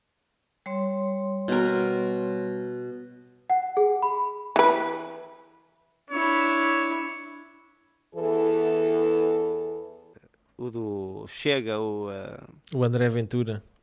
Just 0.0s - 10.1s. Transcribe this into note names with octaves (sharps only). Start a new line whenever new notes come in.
G3 C#5 C6
B2 A#4
F#5
G#4
B5
E3 B4
D4 E4 C#5
E2 E3 A4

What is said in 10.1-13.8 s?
o do. Chega, o, O André Ventura.